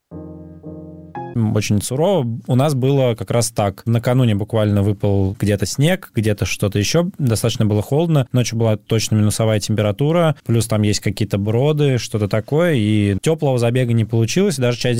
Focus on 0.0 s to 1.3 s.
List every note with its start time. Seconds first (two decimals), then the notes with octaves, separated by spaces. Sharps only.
0.11 F2 D#3
0.63 F2 D#3
1.15 C3 F3 G#5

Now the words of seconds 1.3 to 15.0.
очень сурово. У нас было как раз так. Накануне буквально выпал где-то снег, где-то что-то еще, достаточно было холодно, ночью была точно минусовая температура, плюс там есть какие-то броды, что-то такое, и теплого забега не получилось, даже часть